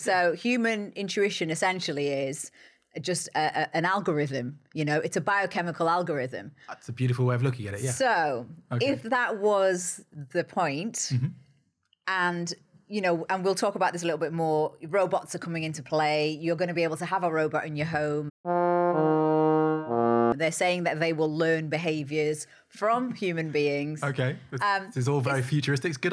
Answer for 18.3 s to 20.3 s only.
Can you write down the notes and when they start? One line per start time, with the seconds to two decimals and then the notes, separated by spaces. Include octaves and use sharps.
18.46 F3
18.94 D#3
19.88 A#2